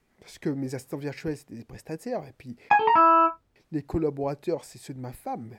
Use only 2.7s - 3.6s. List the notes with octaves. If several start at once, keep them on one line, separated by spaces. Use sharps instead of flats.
G#5
A4
A#5
E4